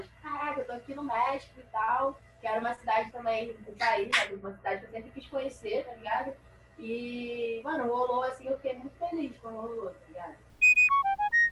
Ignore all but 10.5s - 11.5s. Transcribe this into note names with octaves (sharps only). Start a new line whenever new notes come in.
D#7
D#7
C#6
G5
G#5
A#6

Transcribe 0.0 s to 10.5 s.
Tipo, caraca, eu tô aqui no México e tal, que era uma cidade também do país, sabe? Uma cidade que eu sempre quis conhecer, tá ligado? E, mano, rolou assim, eu fiquei muito feliz quando rolou, tá ligado?